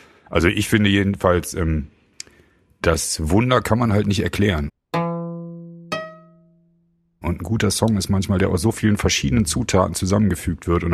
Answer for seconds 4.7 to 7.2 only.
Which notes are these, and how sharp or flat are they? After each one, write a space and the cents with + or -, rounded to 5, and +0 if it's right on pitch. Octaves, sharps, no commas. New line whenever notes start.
E3 +45
D#5 +40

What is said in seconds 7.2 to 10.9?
Und ein guter Song ist manchmal, der aus so vielen verschiedenen Zutaten zusammengefügt wird und